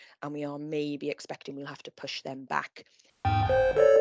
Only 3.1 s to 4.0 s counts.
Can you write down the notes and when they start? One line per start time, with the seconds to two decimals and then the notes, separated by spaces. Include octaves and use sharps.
3.25 E2 G#2 G5
3.45 G1 C5
3.77 A4 C#5 D5